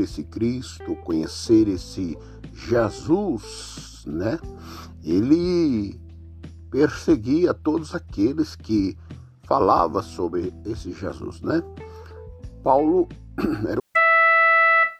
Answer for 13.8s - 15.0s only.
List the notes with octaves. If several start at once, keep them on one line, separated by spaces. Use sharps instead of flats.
E5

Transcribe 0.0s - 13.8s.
esse Cristo, conhecer esse Jesus, né? Ele perseguia todos aqueles que falava sobre esse Jesus, né? Paulo era